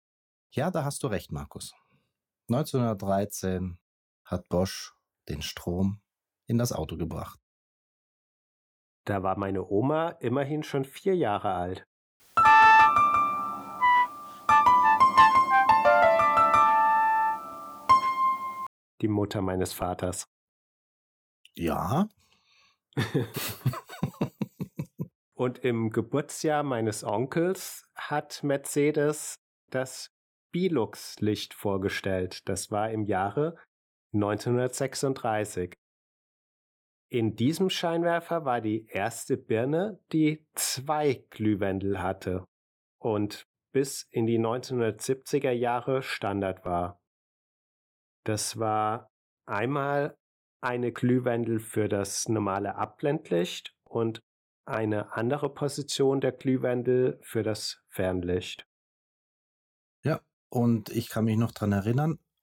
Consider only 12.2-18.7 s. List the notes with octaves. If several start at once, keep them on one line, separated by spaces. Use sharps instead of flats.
E6
A5 D6
E6
D6
D6
D6
B5
A5 D6
B5
A5
C6
A5 C6
C6
G5
A5
D5 F5
E5
D6
E6
A5 D6
C6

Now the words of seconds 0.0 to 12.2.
Ja, da hast du recht, Markus. 1913 hat Bosch den Strom in das Auto gebracht. Da war meine Oma immerhin schon vier Jahre alt,